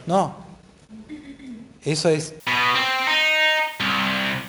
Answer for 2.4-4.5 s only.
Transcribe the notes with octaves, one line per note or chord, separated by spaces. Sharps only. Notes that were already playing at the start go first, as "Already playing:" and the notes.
B2
C4
D#4
C2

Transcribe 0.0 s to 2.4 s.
No, eso es